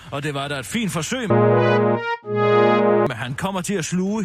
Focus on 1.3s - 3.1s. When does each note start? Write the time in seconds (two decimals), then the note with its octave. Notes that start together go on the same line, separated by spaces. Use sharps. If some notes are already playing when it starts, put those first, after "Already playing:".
Already playing: A#2 G#3
1.50 B4
1.87 A#4
2.25 A#2 G#3 G#4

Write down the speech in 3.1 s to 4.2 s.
men han kommer til at sluge